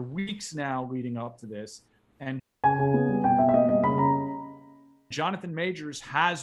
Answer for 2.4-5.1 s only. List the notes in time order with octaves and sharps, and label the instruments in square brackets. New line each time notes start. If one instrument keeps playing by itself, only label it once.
[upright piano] C#3 G#5
C#3
B3
G3
B2 G5
B2 E5
E5
A#3 D#5
G3 D#5
C#3 B5
C#4 A#5